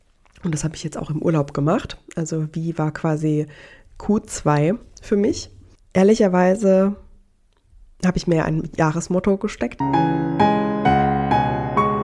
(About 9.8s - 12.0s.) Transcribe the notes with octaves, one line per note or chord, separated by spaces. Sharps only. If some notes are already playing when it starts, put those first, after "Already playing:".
Already playing: C#2 C#3 A#5
E3 G#5
G#3 G#5
C#2 F#5
B2 G#5
G#3 C#6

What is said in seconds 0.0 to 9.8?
Und das habe ich jetzt auch im Urlaub gemacht. Also wie war quasi Q2 für mich? Ehrlicherweise habe ich mir ein Jahresmotto gesteckt.